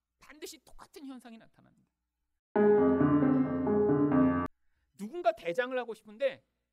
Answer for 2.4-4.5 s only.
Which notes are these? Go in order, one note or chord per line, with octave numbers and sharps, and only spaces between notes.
G#3
F2
D3
C4
F2
G#3
D3
F2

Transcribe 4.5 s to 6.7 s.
누군가 대장을 하고 싶은데